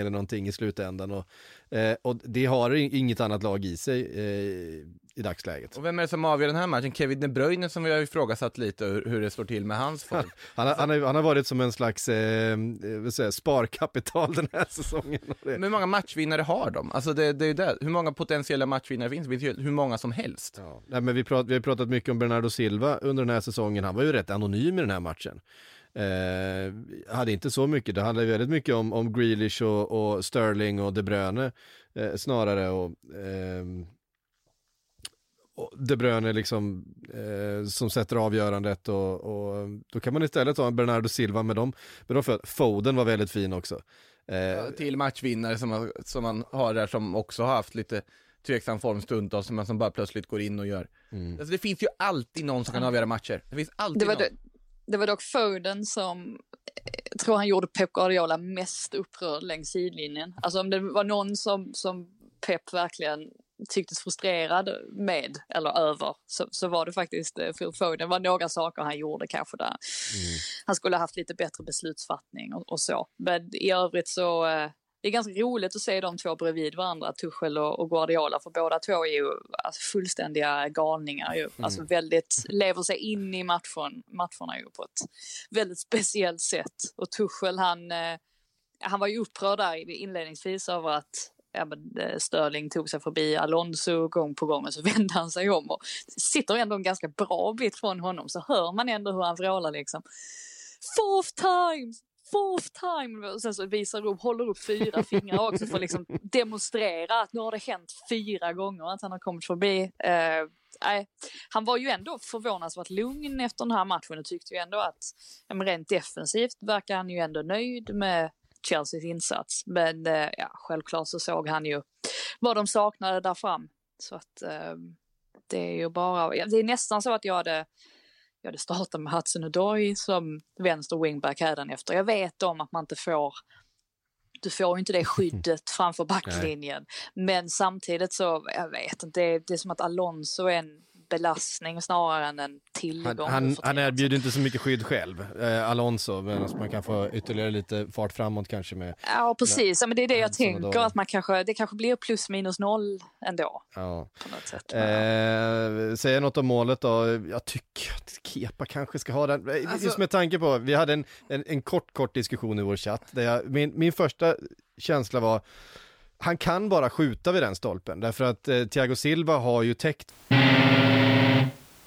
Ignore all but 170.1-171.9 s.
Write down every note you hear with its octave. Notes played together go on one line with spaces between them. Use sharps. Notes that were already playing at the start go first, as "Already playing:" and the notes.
C3 C#4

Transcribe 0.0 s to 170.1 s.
eller någonting i slutändan. Och, eh, och det har inget annat lag i sig eh, i dagsläget. Och vem är det som avgör den här matchen? Kevin De Bruyne som vi har ifrågasatt lite hur, det står till med hans form. Han han, han har varit som en slags eh, eh, jag, sparkapital den här säsongen. Men hur många matchvinnare har de? Alltså det, det är det. Hur många potentiella matchvinnare finns det? Finns hur många som helst. Ja, nej, men vi, prat, vi har pratat mycket om Bernardo Silva under den här säsongen. Han var ju rätt anonym i den här matchen. Eh, hade inte så mycket, det handlade väldigt mycket om, om Grealish och, och Sterling och De Bruyne eh, snarare. Och, och De Bruyne liksom eh, som sätter avgörandet och, och då kan man istället ha en Bernardo Silva med dem. Men de för, Foden var väldigt fin också. Eh, Till matchvinnare som, man- som man har där som också har haft lite tveksam form stundtals, men som bara plötsligt går in och gör. Mm. Alltså det finns ju alltid någon som kan avgöra matcher. Det finns alltid Det var, någon. det var dock Foden som eh, jag tror han gjorde Pep Guardiola mest upprörd längs sidlinjen. Alltså om det var någon som, som Pep verkligen tycktes frustrerad med eller över så, så var det faktiskt eh, Phil Foden. Det var några saker han gjorde kanske där. Han skulle ha haft lite bättre beslutsfattning och, och så. Men i övrigt så eh, det är ganska roligt att se de två bredvid varandra, Tuchel och, och Guardiola, för båda två är ju alltså, fullständiga galningar ju. Alltså väldigt, lever sig in i matchen, matcherna ju på ett väldigt speciellt sätt. Och Tuchel han, eh, han var ju upprörd där inledningsvis över att ja, Störling eh, Sterling tog sig förbi Alonso gång på gång och så vände han sig om och sitter ändå en ganska bra bit från honom så hör man ändå hur han vrålar liksom. Fourth times! Fourth time! Och sen så visar upp, håller upp fyra fingrar också för att liksom demonstrera att nu har det hänt fyra gånger att han har kommit förbi. Eh, nej, han var ju ändå förvånansvärt lugn efter den här matchen och tyckte ju ändå att ja, rent defensivt verkar han ju ändå nöjd med Chelseas insats. Men eh, ja, självklart så såg han ju vad de saknade där fram. Så att eh, det är ju bara, det är nästan så att jag hade jag hade startat med Hudson Odoi som vänster wingback efter. Jag vet om att man inte får du får ju inte det skyddet framför backlinjen. Men samtidigt så, jag vet inte, det är, det är som att Alonso är en belastning snarare än en tillgång. Han, han, han erbjuder inte så mycket skydd själv, eh, Alonso, medan man kan få ytterligare lite fart framåt kanske med, Ja, precis. Ja, men det är det jag tänker, att man kanske, det kanske blir plus minus noll ändå ja. på något sätt. Eh, säger något om målet då, jag tycker att Kepa kanske ska ha den, Eh, Alltså- just med tanke på, vi hade en, en, en kort, kort diskussion i vår chatt, där jag, min, min första känsla var, han kan bara skjuta vid den stolpen, därför att eh, Thiago Silva har ju täckt